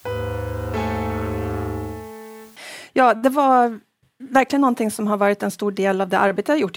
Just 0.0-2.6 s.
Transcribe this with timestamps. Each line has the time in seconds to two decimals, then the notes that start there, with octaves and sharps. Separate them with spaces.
0.05 D#2 G#2 B4
0.74 A3 A4 G#5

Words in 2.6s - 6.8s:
Ja, det var verkligen någonting som har varit en stor del av det arbete jag gjort.